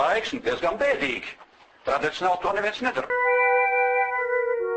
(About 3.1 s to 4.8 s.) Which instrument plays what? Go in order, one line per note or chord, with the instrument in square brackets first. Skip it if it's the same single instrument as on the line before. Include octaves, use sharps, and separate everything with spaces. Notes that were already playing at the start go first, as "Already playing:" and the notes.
Already playing: [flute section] B4
G5
B4
A#4
F#4